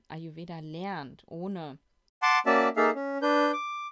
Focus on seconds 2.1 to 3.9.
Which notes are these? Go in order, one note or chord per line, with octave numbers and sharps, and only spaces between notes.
F#5 A5 C6 D6
A#3 C#4 F#4 D5 E5 A5
A#3 D#4 G#4 A4 E5 F5
C#4
D4 B4 G6
D6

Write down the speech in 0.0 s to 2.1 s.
Ayurveda lernt, ohne